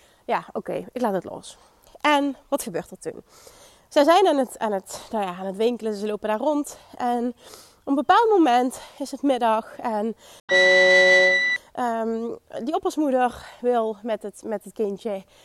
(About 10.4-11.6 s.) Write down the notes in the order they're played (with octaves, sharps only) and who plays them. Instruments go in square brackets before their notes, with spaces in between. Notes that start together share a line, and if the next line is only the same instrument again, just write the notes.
[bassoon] F#3 [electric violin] B6